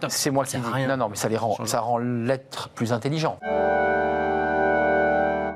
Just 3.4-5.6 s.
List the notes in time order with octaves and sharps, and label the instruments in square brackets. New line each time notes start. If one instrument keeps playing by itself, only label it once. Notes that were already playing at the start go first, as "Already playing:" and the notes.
[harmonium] D#2 G3 A3 F#5 G5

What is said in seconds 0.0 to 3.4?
C'est moi qui dis. Rien. Non, non, mais ça, les rend, ça rend l'être plus intelligent.